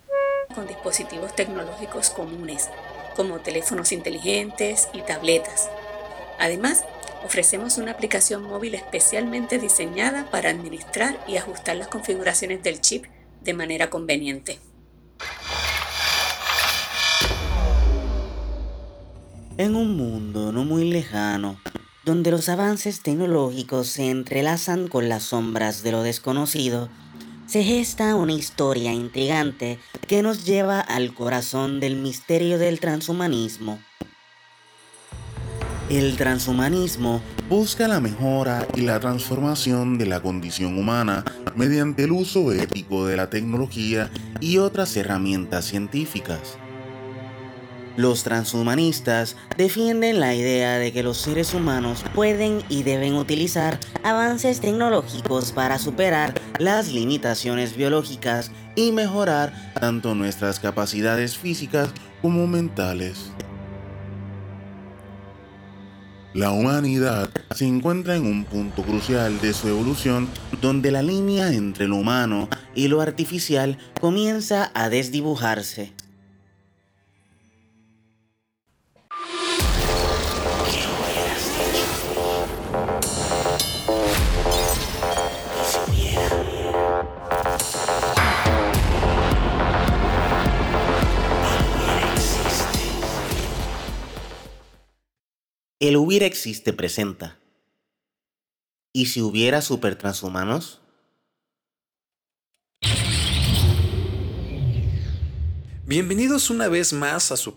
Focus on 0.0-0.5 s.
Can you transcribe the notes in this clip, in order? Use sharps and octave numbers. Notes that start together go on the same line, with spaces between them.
C#5